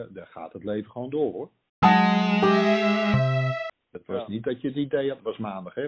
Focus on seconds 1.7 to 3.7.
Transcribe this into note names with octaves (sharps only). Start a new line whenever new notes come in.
F#3 G#3 F#5 A5 D#6
G4 E5 D6
C3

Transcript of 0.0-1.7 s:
daar gaat het leven gewoon door hoor.